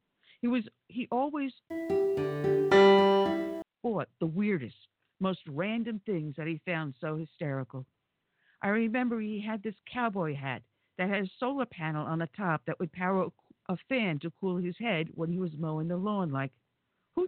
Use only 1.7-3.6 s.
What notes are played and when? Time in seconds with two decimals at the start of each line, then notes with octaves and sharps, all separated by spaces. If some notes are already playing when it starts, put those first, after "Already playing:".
Already playing: E4
1.90 G4
2.17 D3
2.44 G4
2.71 G3 G4
2.98 G4
3.26 E4